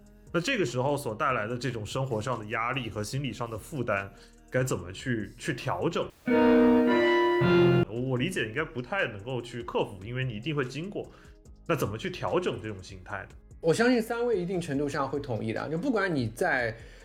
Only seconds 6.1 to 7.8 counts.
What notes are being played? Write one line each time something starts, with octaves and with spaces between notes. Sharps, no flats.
B3 D#4 A#4
F4 D5 B5
C3 F3 F#3 F4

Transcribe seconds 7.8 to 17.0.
我我理解应该不太能够去克服，因为你一定会经过。那怎么去调整这种心态呢？我相信三位一定程度上会同意的，就不管你在